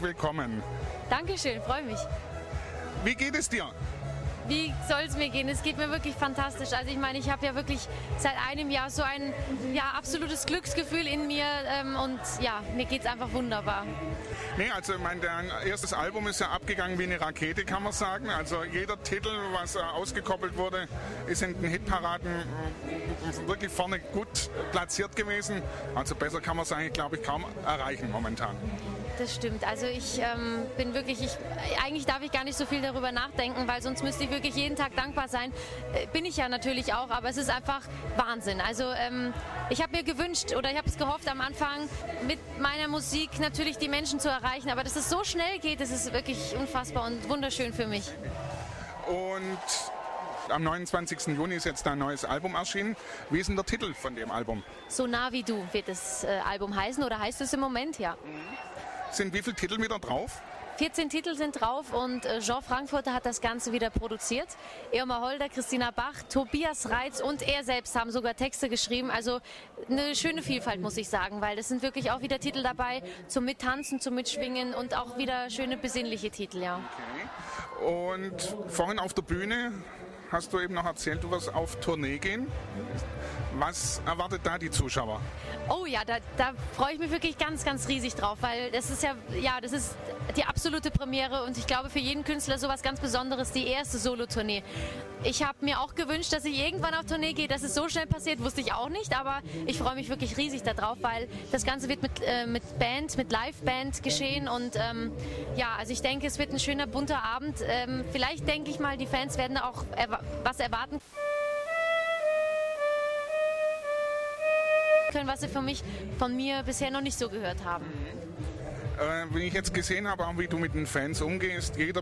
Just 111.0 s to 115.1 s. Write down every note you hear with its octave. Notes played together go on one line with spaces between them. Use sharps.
D5
E5
D#5
D5
D#5
D5
D#5